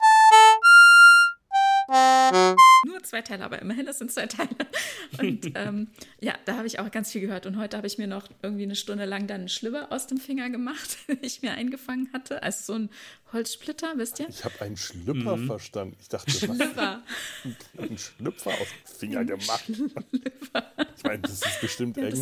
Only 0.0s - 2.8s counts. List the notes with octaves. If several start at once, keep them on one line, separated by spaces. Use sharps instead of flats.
A5
A4
F6
G5
C4
F#3
C6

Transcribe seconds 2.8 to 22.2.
nur zwei Teile, aber immerhin es sind zwei Teile. Und ähm, ja, da habe ich auch ganz viel gehört. Und heute habe ich mir noch irgendwie eine Stunde lang dann einen Schlüpper aus dem Finger gemacht, den ich mir eingefangen hatte. Also so ein Holzsplitter, wisst ihr? Ich habe einen Schlüpper mhm. verstanden. Ich dachte, Schlüpper. Ein Schlüpfer aus dem Finger gemacht. Ich meine, das ist bestimmt ja, irgendwie.